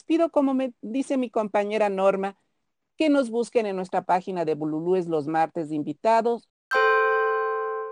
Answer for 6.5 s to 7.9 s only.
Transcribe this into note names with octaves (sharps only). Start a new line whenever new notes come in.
A4 C5 G5 C6 E6 G6